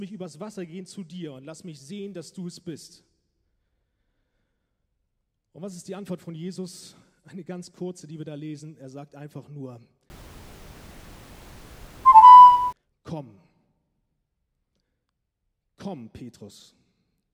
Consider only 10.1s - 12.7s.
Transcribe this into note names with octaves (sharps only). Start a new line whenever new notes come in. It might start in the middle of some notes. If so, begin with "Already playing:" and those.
C6
A5
B5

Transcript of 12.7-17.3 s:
komm. Komm, Petrus.